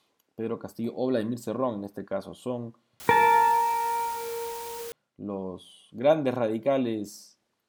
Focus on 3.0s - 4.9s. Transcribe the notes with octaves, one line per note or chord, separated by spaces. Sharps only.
A#4 A5